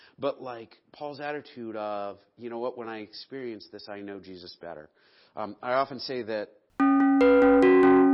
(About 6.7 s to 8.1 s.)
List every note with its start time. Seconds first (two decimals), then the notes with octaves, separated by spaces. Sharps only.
6.80 C#4
7.00 C#4
7.21 B4
7.42 C#4
7.62 F#4
7.83 C#4